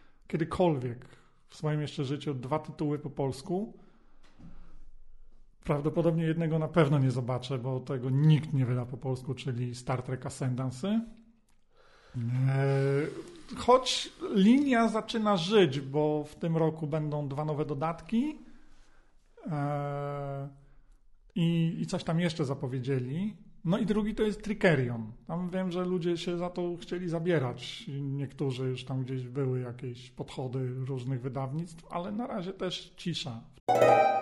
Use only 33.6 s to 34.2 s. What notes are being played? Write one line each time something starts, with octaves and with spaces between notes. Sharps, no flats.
F#5
E5
D#5
G5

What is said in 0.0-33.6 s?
kiedykolwiek w swoim jeszcze życiu dwa tytuły po polsku. Prawdopodobnie jednego na pewno nie zobaczę, bo tego nikt nie wyda po polsku, czyli Star Trek Ascendancy. E, choć linia zaczyna żyć, bo w tym roku będą dwa nowe dodatki e, i, i coś tam jeszcze zapowiedzieli. No i drugi to jest Trickerion. Tam wiem, że ludzie się za to chcieli zabierać. Niektórzy już tam gdzieś były jakieś podchody różnych wydawnictw, ale na razie też cisza w